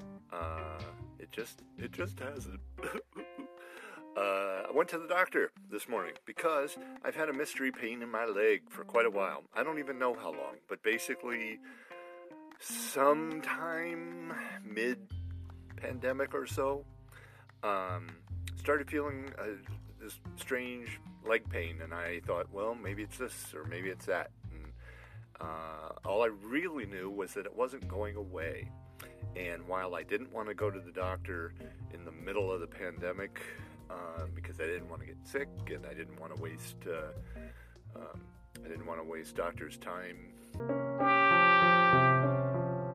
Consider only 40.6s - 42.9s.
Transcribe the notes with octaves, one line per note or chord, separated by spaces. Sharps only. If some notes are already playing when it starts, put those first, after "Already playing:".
Already playing: C3 A#3
C#4
C#4 G4
F3
F3
C3
C#4
F3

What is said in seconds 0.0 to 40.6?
Uh, it just, it just hasn't. Uh, I went to the doctor this morning because I've had a mystery pain in my leg for quite a while. I don't even know how long, but basically, sometime mid pandemic or so, um, started feeling this strange leg pain, and I thought, well, maybe it's this or maybe it's that. And uh, all I really knew was that it wasn't going away. And while I didn't want to go to the doctor in the middle of the pandemic, um, because I didn't want to get sick and I didn't want to waste uh, um, I didn't want to waste doctors' time,